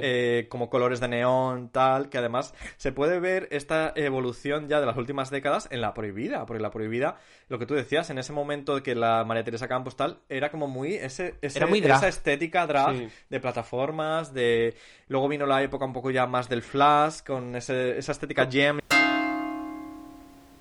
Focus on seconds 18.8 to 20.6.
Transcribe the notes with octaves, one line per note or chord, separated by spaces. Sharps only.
C#4 D#4 F4 E5 F5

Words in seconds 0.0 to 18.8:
eh, como colores de neón, tal, que además se puede ver esta evolución ya de las últimas décadas en la prohibida, porque la prohibida, lo que tú decías, en ese momento que la María Teresa Campos tal, era como muy ese, ese- Era muy esa estética drag Sí. de plataformas, de luego vino la época un poco ya más del flash con ese- esa estética gem